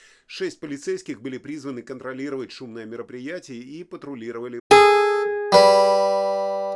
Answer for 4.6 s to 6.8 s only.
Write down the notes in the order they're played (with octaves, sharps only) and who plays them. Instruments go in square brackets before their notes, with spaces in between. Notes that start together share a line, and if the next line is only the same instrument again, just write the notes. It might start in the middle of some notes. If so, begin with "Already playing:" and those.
[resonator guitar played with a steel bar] G#4 [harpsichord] A4
[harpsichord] G3 B4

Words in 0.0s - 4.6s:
Шесть полицейских были призваны контролировать шумное мероприятие и патрулировали